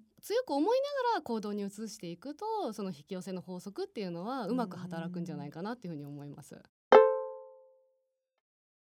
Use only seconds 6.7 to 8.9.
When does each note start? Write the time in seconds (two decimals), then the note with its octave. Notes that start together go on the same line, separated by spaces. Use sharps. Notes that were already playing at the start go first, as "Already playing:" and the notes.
6.92 A4 C5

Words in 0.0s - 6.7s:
強く思いながら行動に移していくとその引き寄せの法則っていうのはうまく働くんじゃないかなっていうふうに思います。